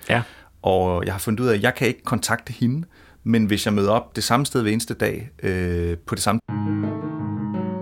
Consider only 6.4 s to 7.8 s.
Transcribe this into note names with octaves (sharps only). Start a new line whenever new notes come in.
G#2
D#3
A3
D#3
G#2
G#2
F#3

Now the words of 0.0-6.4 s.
Ja. Og jeg har fundet ud af, at jeg kan ikke kontakte hende, men hvis jeg møder op det samme sted hver eneste dag, øh, på det samme